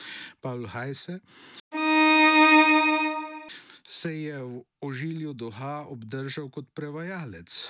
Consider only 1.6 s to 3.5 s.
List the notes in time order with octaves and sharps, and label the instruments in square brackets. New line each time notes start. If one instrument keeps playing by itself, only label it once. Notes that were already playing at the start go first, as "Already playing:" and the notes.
[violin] D#4 D#6